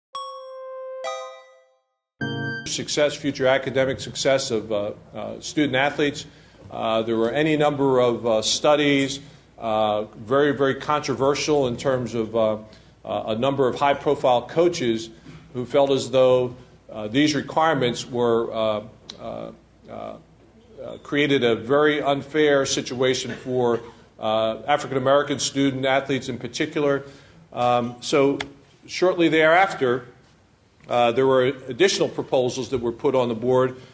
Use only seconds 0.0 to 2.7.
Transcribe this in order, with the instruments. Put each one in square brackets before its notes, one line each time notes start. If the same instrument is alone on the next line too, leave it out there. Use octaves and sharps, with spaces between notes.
[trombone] C5 [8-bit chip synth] C#6
[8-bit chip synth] E5 G5 D#6
[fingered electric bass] A2 C#3 [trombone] A#3 [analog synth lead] G6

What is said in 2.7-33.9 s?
success, future academic success of uh, uh, student athletes. Uh, there were any number of uh, studies, uh, very, very controversial in terms of a number of high profile coaches who felt as though Uh, these requirements were. Uh, uh, created a very unfair situation for African American student athletes in particular. Um, so, shortly thereafter, uh, there were additional proposals that were put on the board,